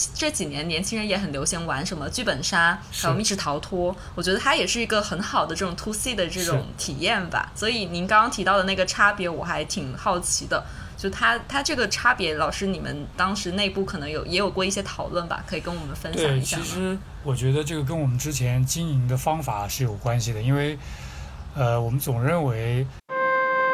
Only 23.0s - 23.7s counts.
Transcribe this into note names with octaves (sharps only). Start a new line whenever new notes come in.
C5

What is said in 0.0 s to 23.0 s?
这几年。年轻人也很流行玩什么剧本杀，还有密室逃脱。我觉得它也是一个很好的这种 to C 的这种体验吧。所以您刚刚提到的那个差别，我还挺好奇的。就它它这个差别，老师你们当时内部可能有也有过一些讨论吧？可以跟我们分享一下其实我觉得这个跟我们之前经营的方法是有关系的，因为呃，我们总认为